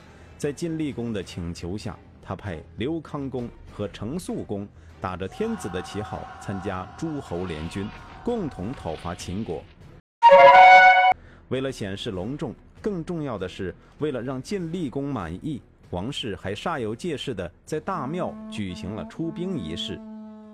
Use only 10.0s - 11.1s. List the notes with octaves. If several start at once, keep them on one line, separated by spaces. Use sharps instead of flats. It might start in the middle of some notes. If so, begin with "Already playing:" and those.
A#5
C#5
F5
B5
F#5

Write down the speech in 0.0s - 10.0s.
在晋厉公的请求下，他派刘康公和程肃公打着天子的旗号参加诸侯联军，共同讨伐秦国。